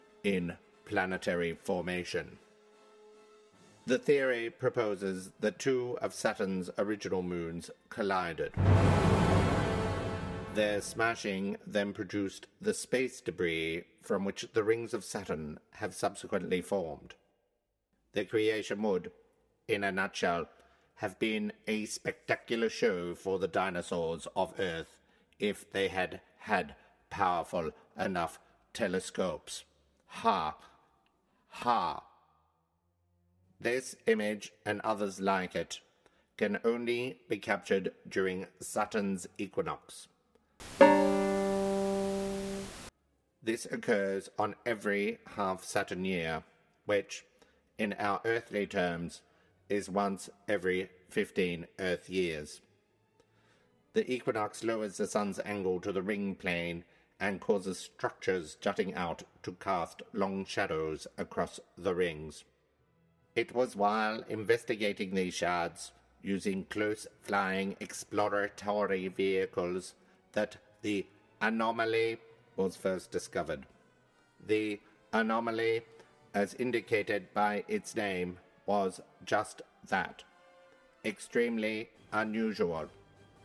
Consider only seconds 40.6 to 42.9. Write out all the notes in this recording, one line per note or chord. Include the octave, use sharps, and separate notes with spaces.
G3 D4 C#5 A#5